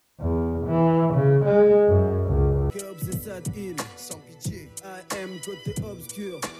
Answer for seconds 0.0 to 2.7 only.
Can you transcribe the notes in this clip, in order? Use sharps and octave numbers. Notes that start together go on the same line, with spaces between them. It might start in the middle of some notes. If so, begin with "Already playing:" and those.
E2
E3
C#3
G#3
F#2
C#2